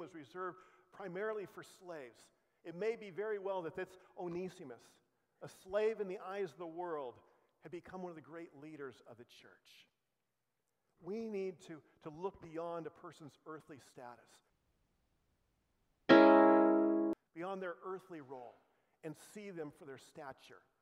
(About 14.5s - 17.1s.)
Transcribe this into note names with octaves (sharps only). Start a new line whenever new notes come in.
G#3 C#4 E4 A#4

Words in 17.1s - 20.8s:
beyond their earthly role, and see them for their stature